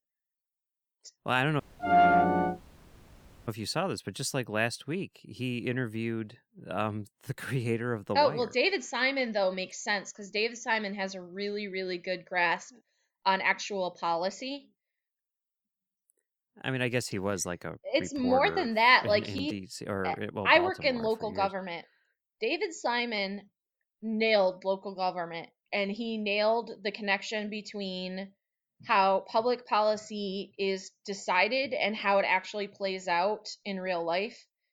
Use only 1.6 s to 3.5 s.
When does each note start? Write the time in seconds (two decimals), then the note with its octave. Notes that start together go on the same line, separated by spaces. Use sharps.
1.82 F#2 F3 G#3 D4 F5
2.17 F#5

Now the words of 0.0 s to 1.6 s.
Well, I don't know